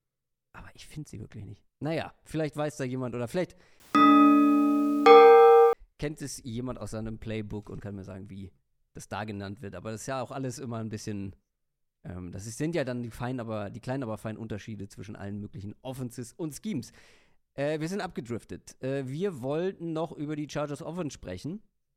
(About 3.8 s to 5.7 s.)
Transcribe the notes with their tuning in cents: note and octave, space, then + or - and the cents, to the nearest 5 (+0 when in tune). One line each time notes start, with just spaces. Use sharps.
A3 +0 D4 -20 D#6 +15
A#4 +0 G5 +0 D6 +25